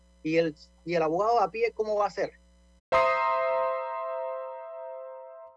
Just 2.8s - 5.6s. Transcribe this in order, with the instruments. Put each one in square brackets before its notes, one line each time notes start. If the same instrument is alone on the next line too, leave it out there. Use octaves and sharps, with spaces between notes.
[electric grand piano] C5 E5 A#5 C6 D#6 C7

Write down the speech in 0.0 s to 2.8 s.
Y el, y el abogado a pie, ¿cómo va a ser?